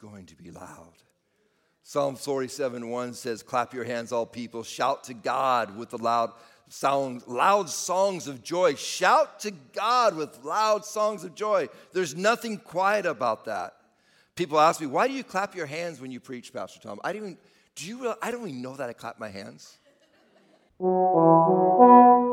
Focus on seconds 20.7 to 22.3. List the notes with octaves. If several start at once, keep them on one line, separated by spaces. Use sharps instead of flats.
F#3
E3
F#3
B3